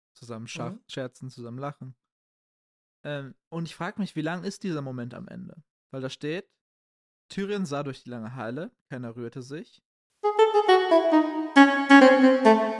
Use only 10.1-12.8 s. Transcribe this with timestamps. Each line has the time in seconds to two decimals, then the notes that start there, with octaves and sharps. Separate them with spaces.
10.24 G#4
10.39 A4
10.54 G#4
10.69 F#4
10.91 E4
11.12 D#4
11.57 C#4
11.90 C#4
12.01 C4
12.23 C4
12.45 A3